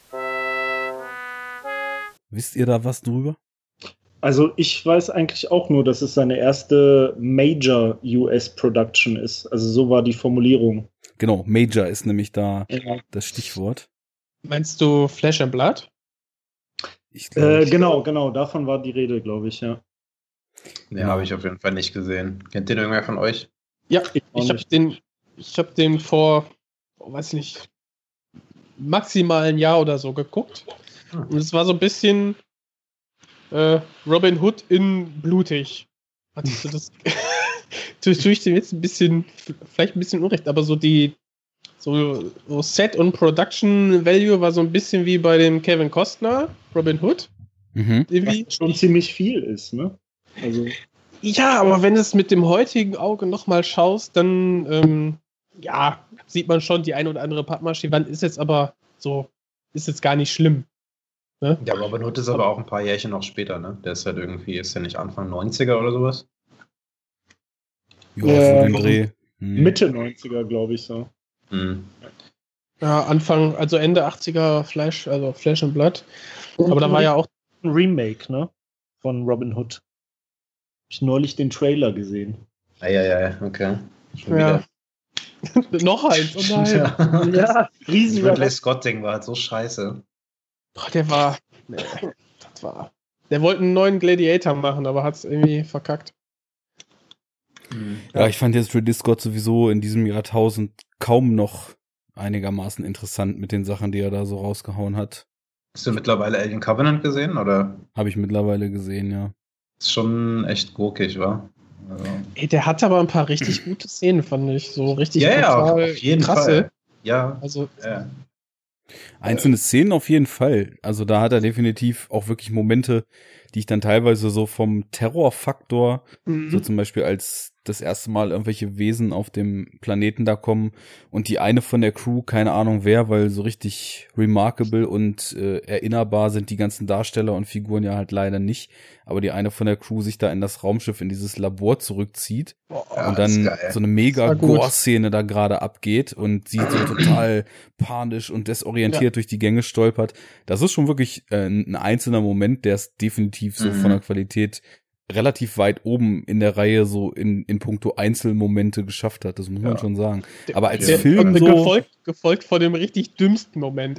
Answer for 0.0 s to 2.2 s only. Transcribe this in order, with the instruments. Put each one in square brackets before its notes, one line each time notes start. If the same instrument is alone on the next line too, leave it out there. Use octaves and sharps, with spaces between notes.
[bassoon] C3 [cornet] E5
[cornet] B3
[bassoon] C#4 [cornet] G#4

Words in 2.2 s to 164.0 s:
Wisst ihr da was drüber? Also ich weiß eigentlich auch nur, dass es seine erste Major US Production ist. Also so war die Formulierung. Genau, Major ist nämlich da Ja. das Stichwort. Meinst du Flash and Blood? Ich glaub, Äh, genau, genau, davon war die Rede, glaube ich, ja. Den habe ich auf jeden Fall nicht gesehen. Kennt den irgendwer von euch? Ja, Ich habe den, ich habe den vor, oh, weiß nicht, maximal ein Jahr oder so geguckt. Hm. Und es war so ein bisschen äh, Robin Hood in blutig. Hattest du das? tue tue ich dem jetzt ein bisschen, vielleicht ein bisschen unrecht, aber so die, so, so Set und Production Value war so ein bisschen wie bei dem Kevin Costner, Robin Hood. Mhm. Irgendwie. Was schon ziemlich viel ist, ne? Also, Ja, aber wenn du es mit dem heutigen Auge nochmal schaust, dann ähm, ja, sieht man schon die eine oder andere Pappmaché-Wand ist jetzt aber so, ist jetzt gar nicht schlimm. Ne? Ja, Robin Hood ist aber auch ein paar Jährchen noch später, ne? Der ist halt irgendwie, ist ja nicht Anfang 90er oder sowas. Ja, Dreh. Hm. Mitte 90er, glaube ich so. Hm. Ja, Anfang, also Ende 80er Flash, also Flash and Blood. Aber da war ja auch, ein Remake, ne? Von Robin Hood. Ich neulich den Trailer gesehen. Eieiei, okay. Schon Ja. noch eins, oh nein. Ja, Das riesiger Ridley Scott-Ding war halt so scheiße. Boah, der war, nee, das war, der wollte einen neuen Gladiator machen, aber hat es irgendwie verkackt. Ja, ich fand jetzt Ridley Scott sowieso in diesem Jahrtausend kaum noch einigermaßen interessant mit den Sachen, die er da so rausgehauen hat. Hast du mittlerweile Alien Covenant gesehen oder? Habe ich mittlerweile gesehen, ja. Ist schon echt gurkig, wa? Also, Ey, der hatte aber ein paar richtig gute Szenen, fand ich. So richtig ja, ja, auf jeden krasse. Fall. Ja, Also, ja. Einzelne Szenen auf jeden Fall. Also da hat er definitiv auch wirklich Momente, die ich dann teilweise so vom Terrorfaktor, mhm. so zum Beispiel als das erste Mal irgendwelche Wesen auf dem Planeten da kommen und die eine von der Crew, keine Ahnung wer, weil so richtig remarkable und äh, erinnerbar sind die ganzen Darsteller und Figuren ja halt leider nicht, aber die eine von der Crew sich da in das Raumschiff in dieses Labor zurückzieht Ja, und dann so eine mega. Gore-Szene da gerade abgeht und sie so total panisch und desorientiert durch die Gänge stolpert. Das ist schon wirklich äh, ein einzelner Moment, der es definitiv so Mhm. von der Qualität relativ weit oben in der Reihe so in, in puncto Einzelmomente geschafft hat. Das muss man Ja. schon sagen. Aber als Der- Film und so. gefolgt, gefolgt von dem richtig dümmsten Moment.